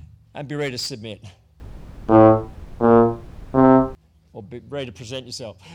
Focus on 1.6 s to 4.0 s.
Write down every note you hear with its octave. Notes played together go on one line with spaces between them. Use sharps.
A2
A#2
C3